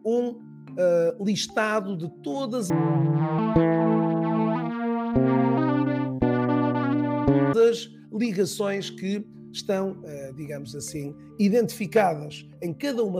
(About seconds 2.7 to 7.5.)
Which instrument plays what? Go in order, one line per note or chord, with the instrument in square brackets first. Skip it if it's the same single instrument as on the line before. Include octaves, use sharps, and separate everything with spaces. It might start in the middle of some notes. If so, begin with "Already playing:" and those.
Already playing: [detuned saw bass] D3 [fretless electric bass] E3
[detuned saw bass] C#3
D3
D#3
A3
[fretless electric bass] E3
[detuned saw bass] B3
A#3
[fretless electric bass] C3
[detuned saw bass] D#4
D4
D4
[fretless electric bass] B2 [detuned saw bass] D4
[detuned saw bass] D4
D4
C#4
D4
[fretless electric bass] C#3